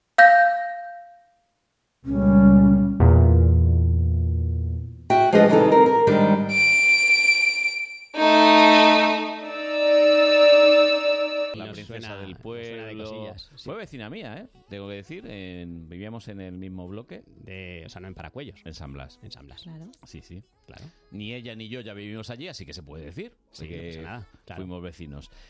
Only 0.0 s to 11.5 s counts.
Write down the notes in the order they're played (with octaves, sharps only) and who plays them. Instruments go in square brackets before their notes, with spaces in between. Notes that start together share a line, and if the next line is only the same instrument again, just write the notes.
[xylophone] F5 G6 A#6
[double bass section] C#2 A#2 G3 [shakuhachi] C#4
[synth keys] E2 A#2
[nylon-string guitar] F#4 E5 G5
F3 G#3 D4 G#4 B4 D#5
C3 D#3 E3 G3 D#4 A4
C4 A#4
A#4
G#2 D#3 G3 D4
[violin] D7
A3 D#4
[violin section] D#4 D5 E6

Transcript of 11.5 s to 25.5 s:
La princesa suena- del de pueblo. cosillas, sí. Fue vecina mía, ¿eh? Tengo que decir. en- vivíamos en el mismo bloque. De, o sea, no en Paracuellos. En San Blas. En San Blas. Claro. Sí, sí. Claro. Ni ella ni yo ya vivimos allí, así que se puede decir. Sí, Así no que pasa nada, claro. fuimos vecinos.